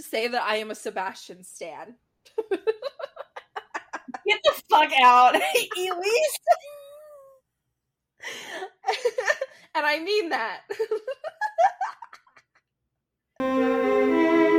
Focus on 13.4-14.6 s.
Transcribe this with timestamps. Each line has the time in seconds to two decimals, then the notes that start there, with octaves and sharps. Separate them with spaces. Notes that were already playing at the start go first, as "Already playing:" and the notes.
Already playing: C4
13.57 A#4
13.84 C4 G#4
14.12 E4